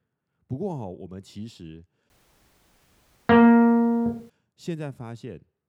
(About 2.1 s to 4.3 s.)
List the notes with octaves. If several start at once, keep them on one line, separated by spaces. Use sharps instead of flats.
A#3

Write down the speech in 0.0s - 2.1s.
不过哈、我们其实